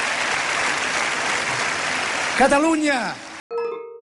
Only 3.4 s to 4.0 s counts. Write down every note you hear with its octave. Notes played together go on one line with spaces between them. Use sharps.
A#4
A#5
A4
G4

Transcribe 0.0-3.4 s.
Catalunya